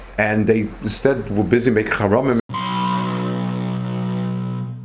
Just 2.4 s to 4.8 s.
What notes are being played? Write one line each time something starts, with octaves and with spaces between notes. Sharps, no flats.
B1 C6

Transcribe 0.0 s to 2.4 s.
and they instead were busy making haramim